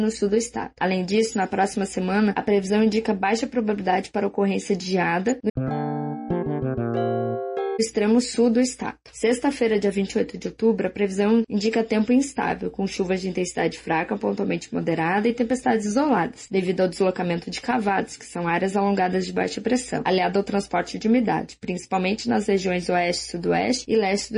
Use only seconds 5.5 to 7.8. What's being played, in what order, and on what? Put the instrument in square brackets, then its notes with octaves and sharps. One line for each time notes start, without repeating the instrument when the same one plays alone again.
[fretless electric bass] C3
[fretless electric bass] D3 [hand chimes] A#3 D4 A#4 G5
[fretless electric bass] F3 [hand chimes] A#3 G4 A#4
[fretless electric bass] D3
C3
A#2
[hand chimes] G4 C5 F5
G4 A#4 G5